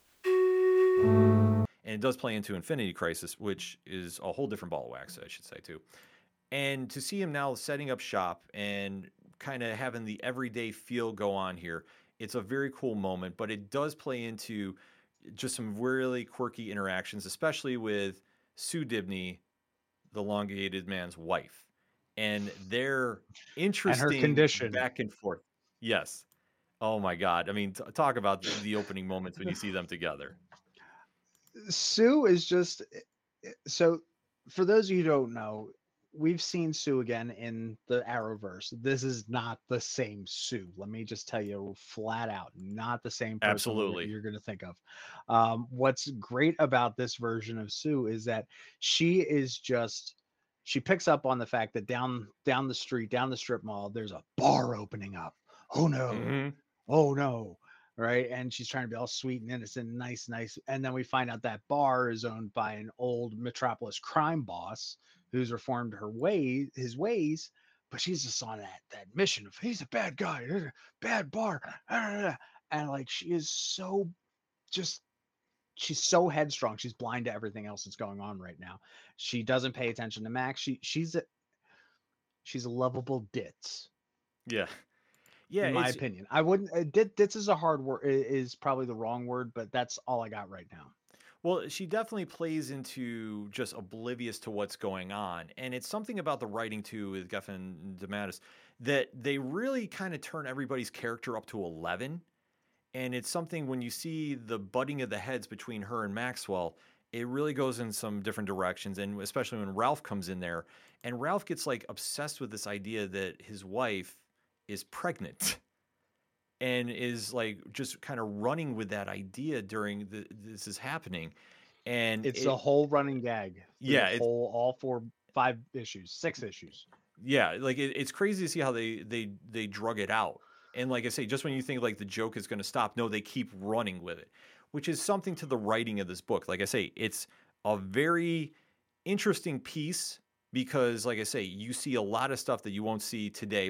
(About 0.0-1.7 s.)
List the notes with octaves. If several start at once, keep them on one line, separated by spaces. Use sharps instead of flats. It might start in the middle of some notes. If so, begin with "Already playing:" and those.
F#4
G#2 A3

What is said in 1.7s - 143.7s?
And it does play into Infinite Crisis, which is a whole different ball of wax, I should say, too. And to see him now setting up shop and kind of having the everyday feel go on here, it's a very cool moment, but it does play into just some really quirky interactions, especially with Sue Dibney, the elongated man's wife, and their interesting and her condition back and forth. Yes, Oh my god! I mean, t- talk about the, the opening moments when you see them together. Sue is just eh, eh, so. For those of you who don't know, we've seen Sue again in the Arrowverse. This is not the same Sue. Let me just tell you flat out, not the same person Absolutely. you're going to think of. Um, what's great about this version of Sue is that she is just she picks up on the fact that down down the street, down the strip mall, there's a bar opening up. Oh no. Mhm. Oh no. Right. And she's trying to be all sweet and innocent, nice, nice. And then we find out that bar is owned by an old metropolis crime boss who's reformed her way his ways, but she's just on that that mission of he's a bad guy, bad bar. And like she is so just she's so headstrong. She's blind to everything else that's going on right now. She doesn't pay attention to Max. She she's a she's a lovable ditz, Yeah. Yeah. in my opinion. I wouldn't. Uh, dit, ditz is a hard word. Is probably the wrong word, but that's all I got right now. Well, she definitely plays into just oblivious to what's going on. And it's something about the writing too with Giffen DeMatteis that they really kind of turn everybody's character up to 11. And it's something when you see the butting of the heads between her and Maxwell, it really goes in some different directions. And especially when Ralph comes in there and Ralph gets like obsessed with this idea that his wife is pregnant and is like just kind of running with that idea during the, this is happening. And It's it- a whole running gag. Yeah, whole all four, five issues, six issues. Yeah, like it, it's crazy to see how they they they drug it out. And like I say, just when you think like the joke is going to stop, no, they keep running with it, which is something to the writing of this book. Like I say, it's a very interesting piece because, like I say, you see a lot of stuff that you won't see today,